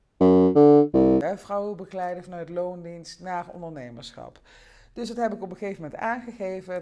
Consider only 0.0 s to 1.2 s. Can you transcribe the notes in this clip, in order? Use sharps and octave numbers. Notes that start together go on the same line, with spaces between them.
F#2
D3
C2